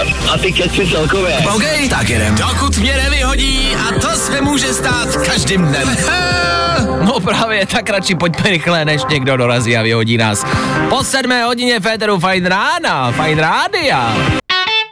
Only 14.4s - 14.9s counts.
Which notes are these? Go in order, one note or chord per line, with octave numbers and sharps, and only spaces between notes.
F#4
A4